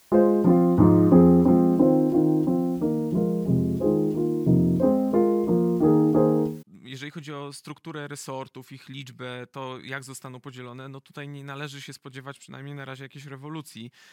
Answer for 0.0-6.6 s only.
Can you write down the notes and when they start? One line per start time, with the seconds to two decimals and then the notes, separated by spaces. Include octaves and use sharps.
0.12 G#3 F4 C5
0.44 F3 C4 F4
0.78 G#2 F3 G#3
1.12 F2 F3 C4 G#4
1.45 F3 G#3 C4
1.79 D#3 C4 F4 C5
2.12 D#3 C4 F4
2.46 F3 C4 F4
2.80 D#3 A#3 D#4
3.12 F3 G#3 F4 A#4
3.46 F2 C3 F3 G#3
3.80 D#3 G#3 F4 G#4 C5
4.13 D#3 A#3 F4
4.46 F2 C3 F3 A#3 D#4
4.80 G#3 C4 G#4 C5
5.13 G#3 F4 A#4
5.47 F3 A#3 F4
5.80 D#3 A#3 G#4
6.14 D#3 A#3 G#4 C5